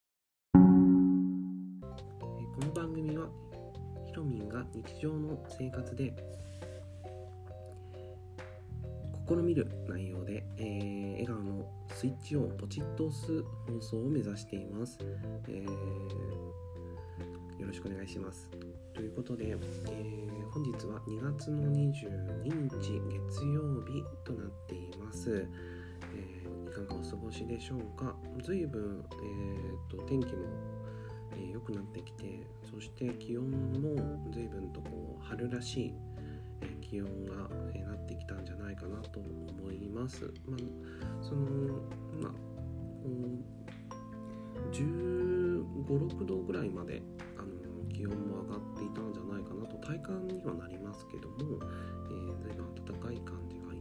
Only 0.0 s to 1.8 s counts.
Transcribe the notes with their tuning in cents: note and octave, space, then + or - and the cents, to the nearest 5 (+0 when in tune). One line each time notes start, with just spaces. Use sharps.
F#3 +0 C#4 +0